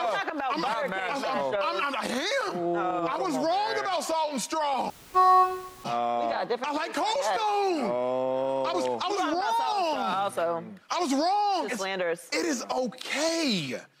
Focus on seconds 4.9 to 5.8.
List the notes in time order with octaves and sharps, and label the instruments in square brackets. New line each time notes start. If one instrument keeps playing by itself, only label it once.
[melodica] F#4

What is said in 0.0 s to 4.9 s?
not talking about I'm Burger not, King I'm, Mastros. I'm, I'm, I am. I was wrong about Salt and Straw.